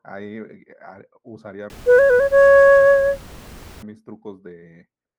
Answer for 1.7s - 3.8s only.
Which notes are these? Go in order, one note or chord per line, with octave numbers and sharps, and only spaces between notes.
B4
C#5
B4
C#5
C#5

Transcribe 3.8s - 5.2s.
mis trucos de,